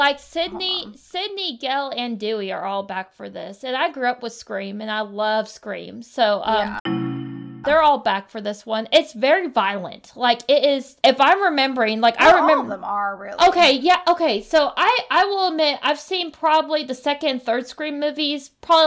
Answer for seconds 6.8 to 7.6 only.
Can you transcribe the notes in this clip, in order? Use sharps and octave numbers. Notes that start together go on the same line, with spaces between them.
C3 F#3 A3 C#4 E4